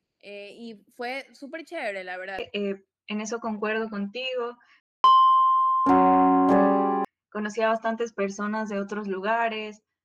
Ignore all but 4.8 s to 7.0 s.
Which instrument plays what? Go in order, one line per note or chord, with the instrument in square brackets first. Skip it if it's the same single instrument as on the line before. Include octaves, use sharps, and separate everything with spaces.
[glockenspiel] C6
[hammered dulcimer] F#3 C#4
G3 G#4 D5